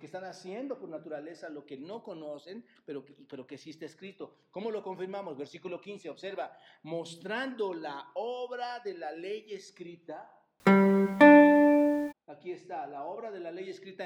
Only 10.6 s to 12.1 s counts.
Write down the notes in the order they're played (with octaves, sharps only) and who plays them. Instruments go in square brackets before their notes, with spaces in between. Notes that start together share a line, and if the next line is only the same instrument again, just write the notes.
[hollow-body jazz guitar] G3
D4